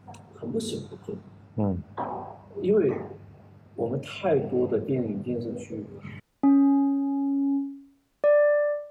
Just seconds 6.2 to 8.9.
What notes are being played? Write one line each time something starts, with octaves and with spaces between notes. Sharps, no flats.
C#4
D5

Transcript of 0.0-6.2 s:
很不喜欢做，嗯，因为我们太多的电影电视剧